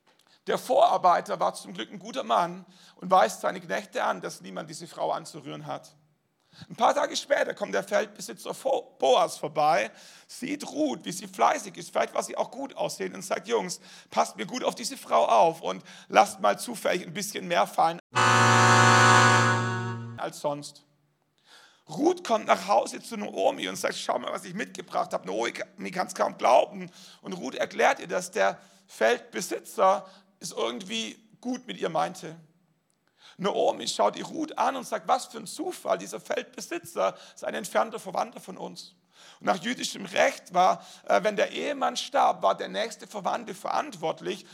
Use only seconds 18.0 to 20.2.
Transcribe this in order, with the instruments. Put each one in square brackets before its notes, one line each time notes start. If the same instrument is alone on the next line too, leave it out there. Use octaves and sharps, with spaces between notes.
[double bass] A#2 [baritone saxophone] F#3 [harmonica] B3 C4 D4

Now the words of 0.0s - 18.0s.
Der Vorarbeiter war zum Glück ein guter Mann und weist seine Knechte an, dass niemand diese Frau anzurühren hat. Ein paar Tage später kommt der Feldbesitzer Boas vorbei, sieht Ruth, wie sie fleißig ist, vielleicht war sie auch gut aussehen und sagt, Jungs, passt mir gut auf diese Frau auf und lasst mal zufällig ein bisschen mehr fallen